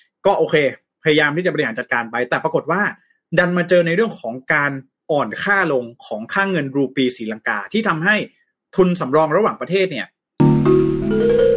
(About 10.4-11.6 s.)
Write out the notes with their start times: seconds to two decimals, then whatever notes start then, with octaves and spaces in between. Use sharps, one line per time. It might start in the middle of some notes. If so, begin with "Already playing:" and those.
Already playing: D3 F#3 A3 C4 D#4 F4
10.65 E4 F#4
11.02 G#3 B3 E4
11.11 A4
11.20 A#4
11.29 B4
11.38 A#4 C5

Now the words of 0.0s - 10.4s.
ก็โอเคพยายามที่จะบริหารจัดการไป แต่ปรากฏว่าดันมาเจอในเรื่องของการอ่อนค่าลงของค่างเงินรูปีศรีลังกา ที่ทำให้ทุนสำรองระหว่างประเทศเนี่ย